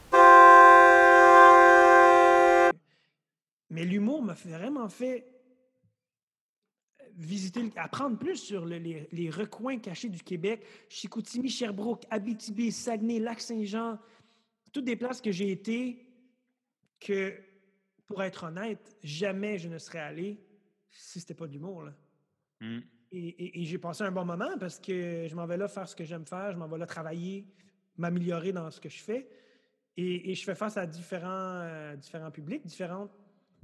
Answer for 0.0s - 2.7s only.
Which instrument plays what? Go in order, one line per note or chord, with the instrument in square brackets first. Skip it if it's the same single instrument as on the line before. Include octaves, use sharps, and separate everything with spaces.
[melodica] F4 G4 C5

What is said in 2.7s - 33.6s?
euh, Mais l'humour m'a vraiment fait euh, visiter, apprendre plus sur le- les, les recoins cachés du Québec. Chicoutimi, Sherbrooke, Abitibi, Saguenay, Lac-Saint-Jean, toutes des places que j'ai été que, pour être honnête, jamais je ne serais allé si c'était pas de l'humour, là. Mhm. Et, et- et j'ai passé un bon moment parce que je m'en vais là faire ce que j'aime faire, je m'en vais là travailler, m'améliorer dans ce que je fais. Et, et je fais face à différents, euh, différents publics, différentes.